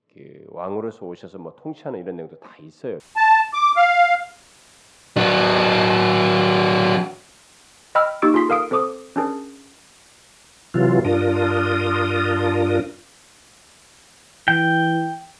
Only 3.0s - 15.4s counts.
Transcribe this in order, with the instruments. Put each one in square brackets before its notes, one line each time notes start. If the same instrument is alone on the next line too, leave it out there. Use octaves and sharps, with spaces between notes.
[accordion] A5
D6
F5
[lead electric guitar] F#3 D4
[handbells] D#5 G5 B5 E6 F6
A#3 D#4 G4 C#6 E6 D7
F4 G#4 C6 B6
A4 A#4 F5 D#6 D7
C4 A4 C5 D6 D#6
C#4 D4 G#4 A#4
[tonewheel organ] C3 E3 F#3 F4
G2 D4 F4 A#4 D#6
[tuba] E3 [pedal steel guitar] G5